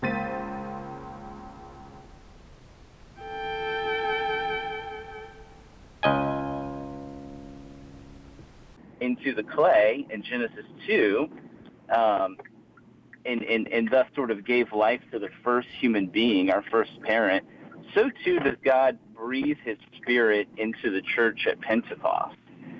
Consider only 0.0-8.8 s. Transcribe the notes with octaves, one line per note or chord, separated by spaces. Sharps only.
C#2 A#3 C5 A6 B6 D#7
A4 G5
C#2 D#5 G#5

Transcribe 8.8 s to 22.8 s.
into the clay in Genesis 2, um, and, and, and thus sort of gave life to the first human being, our first parent, so too does God breathe his spirit into the church at Pentecost.